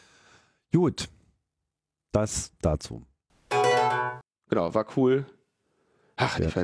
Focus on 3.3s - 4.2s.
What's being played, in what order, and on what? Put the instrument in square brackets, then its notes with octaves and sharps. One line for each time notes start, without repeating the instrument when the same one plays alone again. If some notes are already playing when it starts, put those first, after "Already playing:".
[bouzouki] B2 G#4
B4
B2
A4
B2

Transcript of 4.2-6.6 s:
Genau, war cool. Ach, Ja.